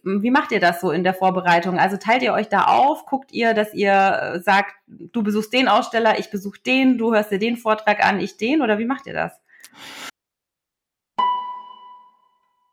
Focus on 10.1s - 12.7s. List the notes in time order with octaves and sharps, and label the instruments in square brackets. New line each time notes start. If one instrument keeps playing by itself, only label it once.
[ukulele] B5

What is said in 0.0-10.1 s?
Wie macht ihr das so in der Vorbereitung? Also teilt ihr euch da auf? Guckt ihr, dass ihr äh, sagt, du besuchst den Aussteller, ich besuche den, du hörst dir den Vortrag an, ich den? Oder wie macht ihr das?